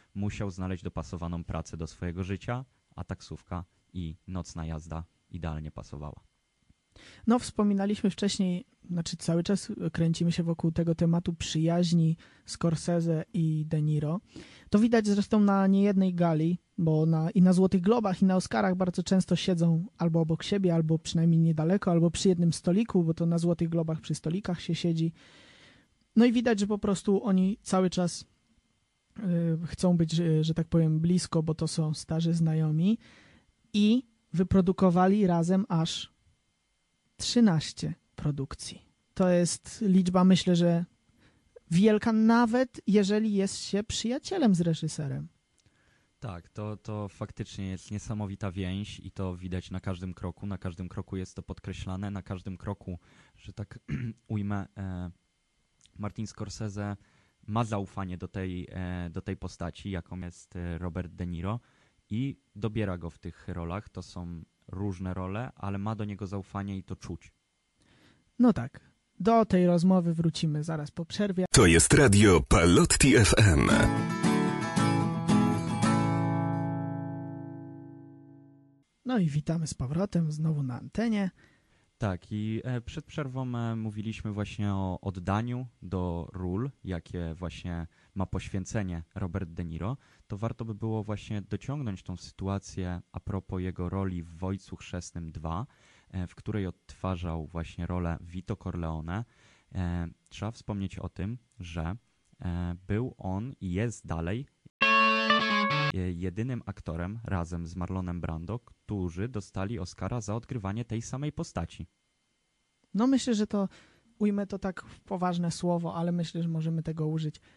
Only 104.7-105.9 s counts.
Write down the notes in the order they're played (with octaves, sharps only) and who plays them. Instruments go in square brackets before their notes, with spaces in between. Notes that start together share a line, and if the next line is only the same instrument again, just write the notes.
[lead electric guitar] A3 [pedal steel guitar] C#5
[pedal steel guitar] D5
[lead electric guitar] A3 [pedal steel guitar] C#5
[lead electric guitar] G#3
D3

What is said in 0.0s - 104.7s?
musiał znaleźć dopasowaną pracę do swojego życia, a taksówka i nocna jazda idealnie pasowała. No, wspominaliśmy wcześniej, znaczy cały czas kręcimy się wokół tego tematu przyjaźni Scorsese i De Niro. To widać zresztą na niejednej gali, bo na, i na Złotych Globach, i na Oscarach bardzo często siedzą albo obok siebie, albo przynajmniej niedaleko, albo przy jednym stoliku, bo to na Złotych Globach przy stolikach się siedzi. No i widać, że po prostu oni cały czas y, chcą być, że, że tak powiem, blisko, bo to są starzy znajomi i wyprodukowali razem aż 13 produkcji. To jest liczba, myślę, że wielka, nawet jeżeli jest się przyjacielem z reżyserem. Tak, to, to faktycznie jest niesamowita więź i to widać na każdym kroku. Na każdym kroku jest to podkreślane, na każdym kroku, że tak ujmę, e, Martin Scorsese ma zaufanie do tej, e, do tej postaci, jaką jest e, Robert De Niro i dobiera go w tych rolach. To są różne role, ale ma do niego zaufanie i to czuć. No tak. Do tej rozmowy wrócimy zaraz po przerwie. To jest radio Palotti FM. No i witamy z powrotem znowu na antenie. Tak, i e, przed przerwą e, mówiliśmy właśnie o oddaniu do ról, jakie właśnie ma poświęcenie Robert De Niro. To warto by było właśnie dociągnąć tą sytuację a propos jego roli w Wojcu Chrzestnym 2, e, w której odtwarzał właśnie rolę Vito Corleone. Trzeba wspomnieć o tym, że był on i jest dalej